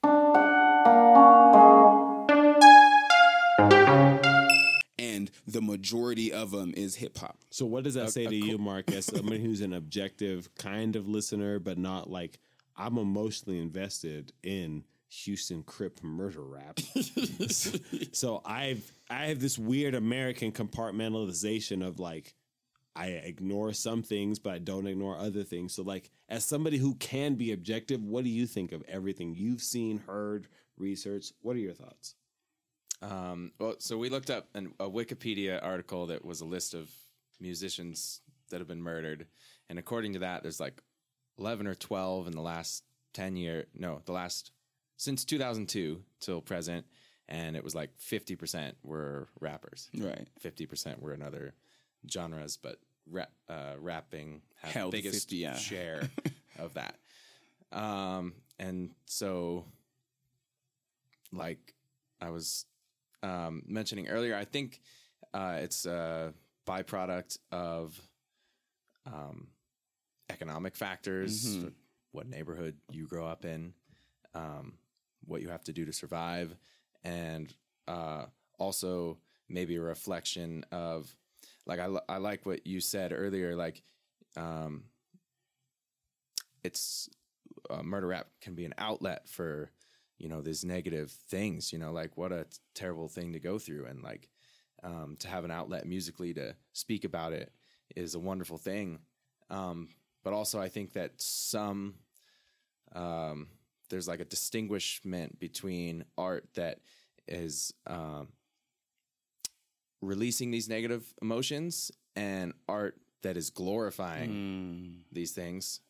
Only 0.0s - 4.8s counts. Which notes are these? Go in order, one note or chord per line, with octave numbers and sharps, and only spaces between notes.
D4
F#5
A#3
C#4
G#3
D4
G#5
F5
G#2
G4
C#3
F5
E7